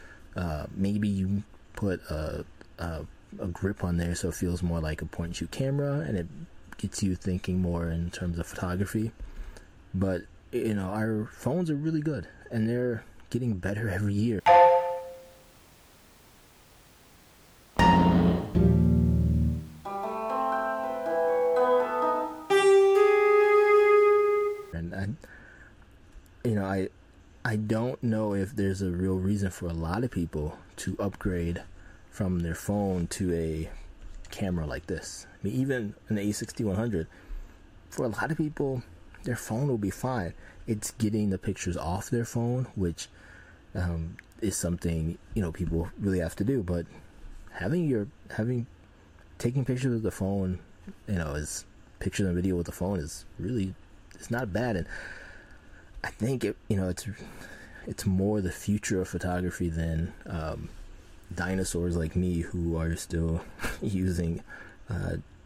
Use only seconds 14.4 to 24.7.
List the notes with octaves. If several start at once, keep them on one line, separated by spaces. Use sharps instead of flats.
C5 F5 A5
B1 F2 G#2 A#5
D#2 A#2 F3 G3
G3
A3
C4
G5
B4
E3
C#5
B3
A4
D#4
G4
G#4